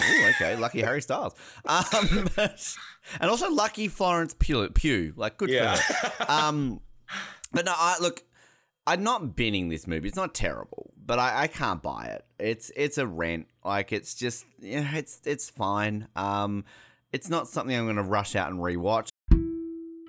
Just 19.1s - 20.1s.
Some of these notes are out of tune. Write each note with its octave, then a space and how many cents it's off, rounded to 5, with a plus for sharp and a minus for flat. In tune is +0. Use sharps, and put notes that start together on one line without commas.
E4 +0